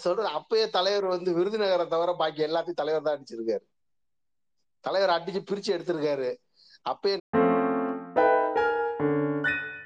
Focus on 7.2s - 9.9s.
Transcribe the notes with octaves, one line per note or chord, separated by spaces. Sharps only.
F3 A3 C4 C#4
D#4 A4 B4 E5 G5
A#4 G#5 F6
D3 C#4
F#6 A6 A#6 D#7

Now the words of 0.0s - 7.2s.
சொல்றது அப்பயே தலைவர் வந்து விருதுநகரை தவிர பாக்கி எல்லாத்தையும் தலைவர் தான் அடிச்சிருக்காரு. தலைவர் அடிச்சு பிரிச்சு எடுத்திருக்காரு. அப்பயே